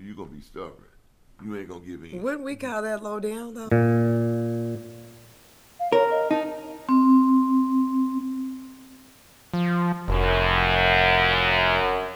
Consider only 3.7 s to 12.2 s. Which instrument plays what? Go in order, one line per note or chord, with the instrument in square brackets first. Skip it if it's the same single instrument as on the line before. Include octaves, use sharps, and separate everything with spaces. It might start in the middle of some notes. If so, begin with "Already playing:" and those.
[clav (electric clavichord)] A#2
[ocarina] F5
[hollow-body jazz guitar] A#4 [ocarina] C#5
[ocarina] D#5
[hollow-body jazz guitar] D#4 [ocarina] A5
[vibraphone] C4
[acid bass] F3
[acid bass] F1 [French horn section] F#2